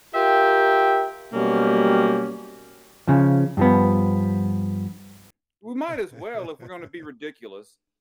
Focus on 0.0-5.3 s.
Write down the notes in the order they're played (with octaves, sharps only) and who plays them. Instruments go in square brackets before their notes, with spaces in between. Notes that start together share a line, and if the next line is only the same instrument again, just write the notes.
[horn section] F4 G4 A#4 E5 G5
B2 F#3 G3 A#3 C#4 G4
[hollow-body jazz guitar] C#3 F3
G2 F3 B3